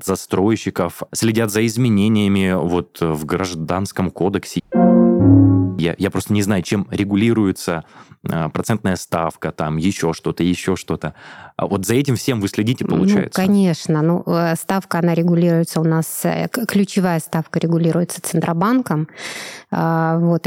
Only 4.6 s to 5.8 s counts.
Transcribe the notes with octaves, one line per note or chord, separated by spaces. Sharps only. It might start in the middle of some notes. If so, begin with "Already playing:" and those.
F#3 A#3 F4 C5
G#2 F#3 C#4 F#4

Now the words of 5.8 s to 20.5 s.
Я, я просто не знаю, чем регулируется э, процентная ставка, там еще что-то, еще что-то. А вот за этим всем вы следите, ну, получается? Ну, конечно. Ну, э, ставка, она регулируется у нас, ключевая ставка регулируется Центробанком. А, вот,